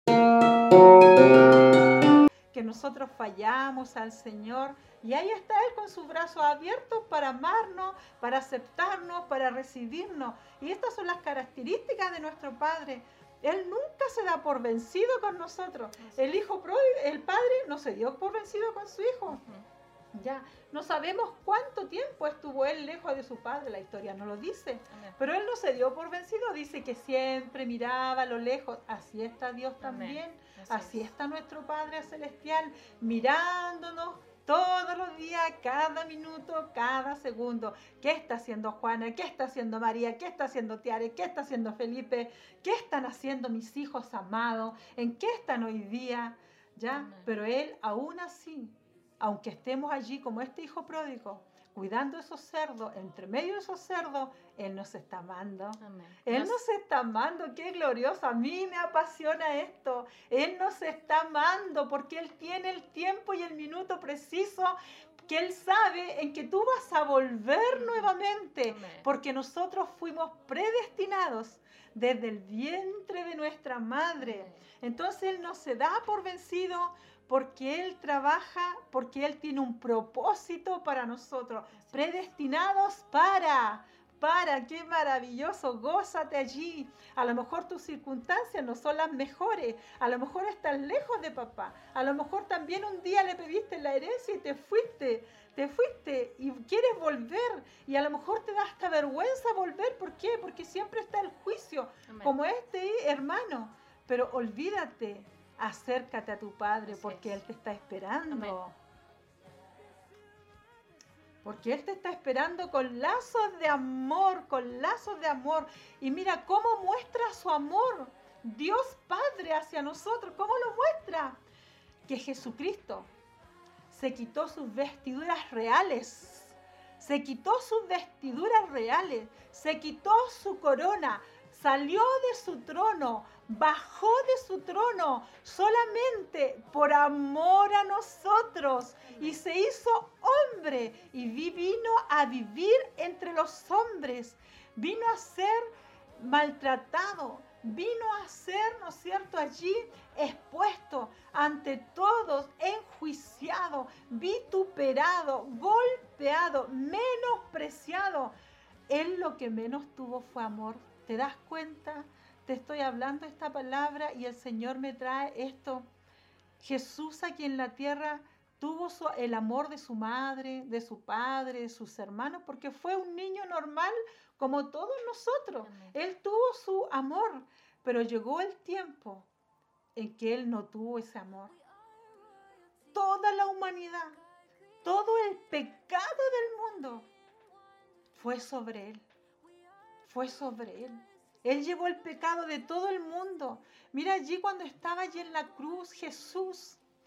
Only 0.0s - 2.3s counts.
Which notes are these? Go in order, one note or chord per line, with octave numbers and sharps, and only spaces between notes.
A#3
E5
F#3
G#5
C3
A#4
C6
F#5
D4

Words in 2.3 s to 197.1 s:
que nosotros fallamos al Señor y ahí está Él con sus brazos abiertos para amarnos, para aceptarnos, para recibirnos. Y estas son las características de nuestro Padre. Él nunca se da por vencido con nosotros. El hijo pródigo, el padre no se dio por vencido con su hijo. Ya, no sabemos cuánto tiempo estuvo él lejos de su padre, la historia no lo dice. Amén. Pero él no se dio por vencido, dice que siempre miraba a lo lejos. Así está Dios también. Así Así es. está nuestro Padre Celestial, mirándonos todos los días, cada minuto, cada segundo. ¿Qué está haciendo Juana? ¿Qué está haciendo María? ¿Qué está haciendo Tiare? ¿Qué está haciendo Felipe? ¿Qué están haciendo mis hijos amados? ¿En qué están hoy día? ¿Ya? Pero Él aún así, aunque estemos allí como este hijo pródigo, cuidando esos cerdos, entre medio de esos cerdos, Él nos está amando. Amén. Él Nos- nos está amando, qué glorioso. A mí me apasiona esto. Él nos está amando porque Él tiene el tiempo y el minuto preciso que Él sabe en que tú vas a volver nuevamente. Amén. Porque nosotros fuimos predestinados desde el vientre de nuestra madre. Entonces Él no se da por vencido porque Él trabaja, porque Él tiene un propósito para nosotros, predestinados para, para, qué maravilloso, gózate allí. A lo mejor tus circunstancias no son las mejores, a lo mejor estás lejos de papá, a lo mejor también un día le pediste la herencia y te fuiste, te fuiste y quieres volver y a lo mejor te da hasta vergüenza volver, ¿por qué? Porque siempre está el juicio, Amén. como este hermano, pero olvídate. Acércate a tu Padre Así porque es. Él te está esperando. Amén. Porque Él te está esperando con lazos de amor, con lazos de amor. Y mira cómo muestra su amor Dios Padre hacia nosotros. ¿Cómo lo muestra? Que Jesucristo se quitó sus vestiduras reales. Se quitó sus vestiduras reales. Se quitó su corona. Salió de su trono. Bajó de su trono solamente por amor a nosotros. Y se hizo hombre y vi- vino a vivir entre los hombres. Vino a ser maltratado. Vino a ser, ¿no es cierto?, allí expuesto ante todos, enjuiciado, vituperado, golpeado, menospreciado. Él lo que menos tuvo fue amor. ¿Te das cuenta? Te estoy hablando esta palabra y el Señor me trae esto. Jesús aquí en la tierra tuvo su- el amor de su madre, de su padre, de sus hermanos, porque fue un niño normal como todos nosotros. Amén. Él tuvo su amor, pero llegó el tiempo en que él no tuvo ese amor. Toda la humanidad, todo el pecado del mundo fue sobre él. Fue sobre él. Él llevó el pecado de todo el mundo. Mira allí cuando estaba allí en la cruz Jesús.